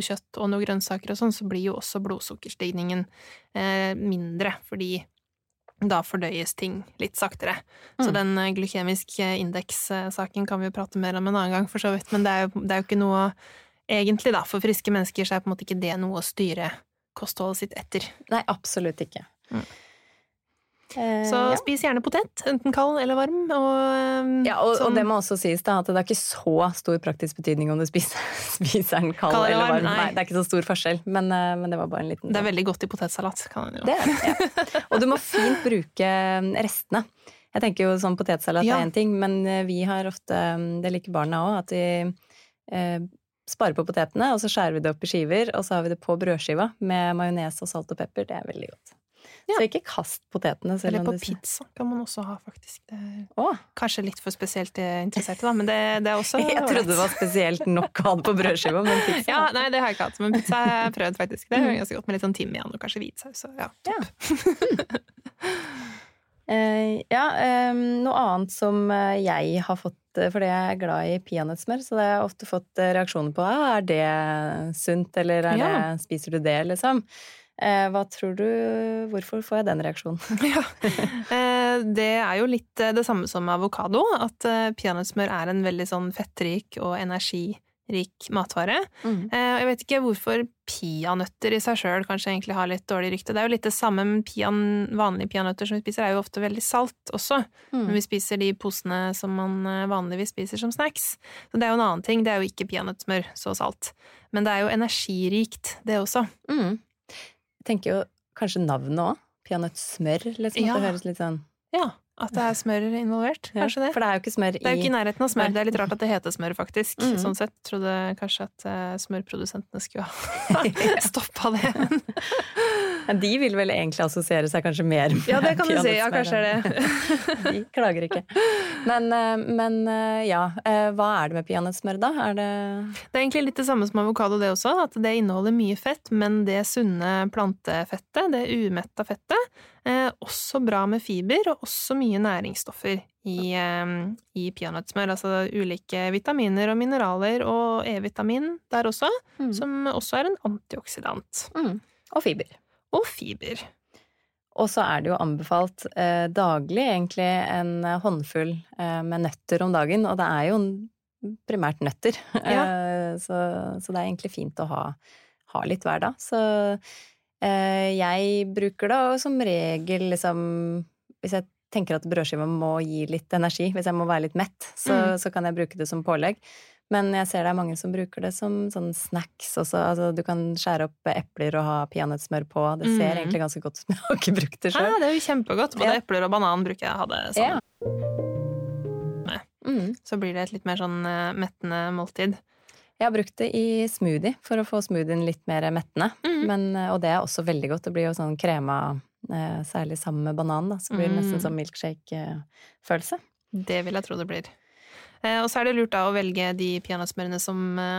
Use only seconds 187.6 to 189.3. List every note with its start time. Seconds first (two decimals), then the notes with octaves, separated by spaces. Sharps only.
187.81 A#4
187.85 A#2 C5
188.02 A#2 D5
188.18 D#4 C5
188.35 D3
188.52 D3
188.68 D3
188.85 G#4
189.01 D#3